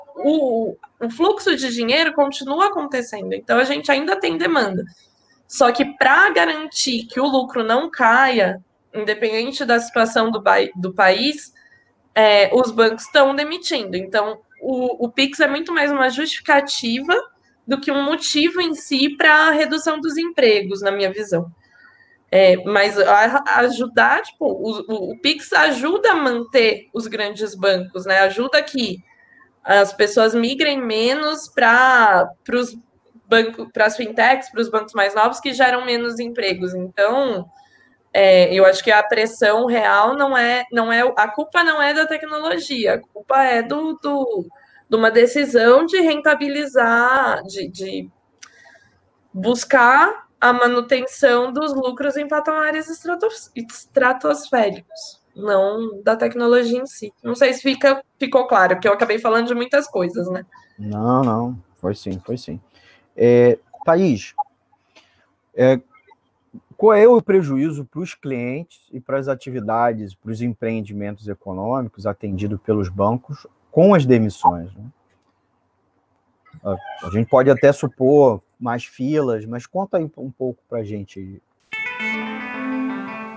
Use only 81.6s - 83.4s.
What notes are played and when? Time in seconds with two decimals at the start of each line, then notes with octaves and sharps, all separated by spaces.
81.73 A4
81.86 B4
81.99 A3 A4
82.14 D4
82.21 B3
82.26 C4
82.40 B3
82.54 A3 C4
82.72 A3
82.90 G3
83.08 A3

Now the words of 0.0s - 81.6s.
o, o fluxo de dinheiro continua acontecendo, então a gente ainda tem demanda. Só que para garantir que o lucro não caia, independente da situação do, do país, é, os bancos estão demitindo. Então, o, o Pix é muito mais uma justificativa do que um motivo em si para a redução dos empregos, na minha visão. É, mas ajudar, tipo, o, o, Pix ajuda a manter os grandes bancos, né? Ajuda que as pessoas migrem menos para os bancos, para as fintechs, para os bancos mais novos que geram menos empregos. Então, é, eu acho que a pressão real não é, não é, a culpa não é da tecnologia, a culpa é do, do de uma decisão de rentabilizar, de, de buscar a manutenção dos lucros em patamares estratosféricos não da tecnologia em si. Não sei se fica, ficou claro, porque eu acabei falando de muitas coisas, né? Não, não, foi sim, foi sim. É, Thaís, é, qual é o prejuízo para os clientes e para as atividades, para os empreendimentos econômicos atendidos pelos bancos com as demissões? Né? A gente pode até supor mais filas, mas conta aí um pouco para a gente